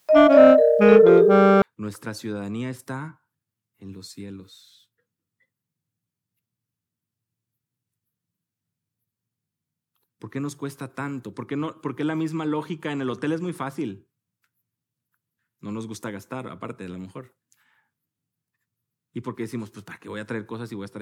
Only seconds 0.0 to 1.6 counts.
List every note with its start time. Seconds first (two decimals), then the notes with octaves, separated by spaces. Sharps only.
0.09 D#5
0.15 D4 E5
0.29 C#4
0.33 D5
0.36 C4 D#5
0.58 A#4
0.81 G#3 A#4
0.89 A4
1.03 F3 G4
1.18 G#4
1.25 G3